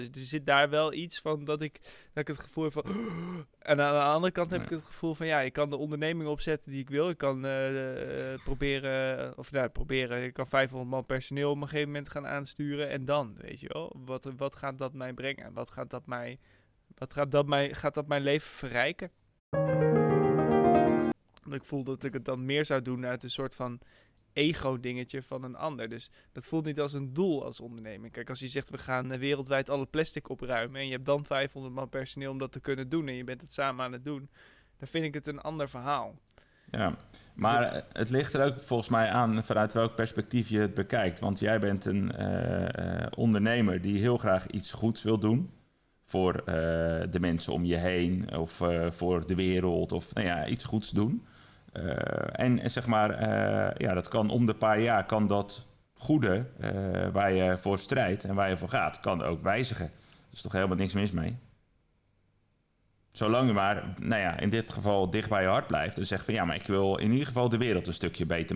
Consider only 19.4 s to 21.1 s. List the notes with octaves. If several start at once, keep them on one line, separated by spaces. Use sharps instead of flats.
D#3 C#5
C5
D#3
A#4
A#3 G#4
D#3 G4
G4
D#3
D#4
A#3 G4
A#3 F4
D#4
A#3 F4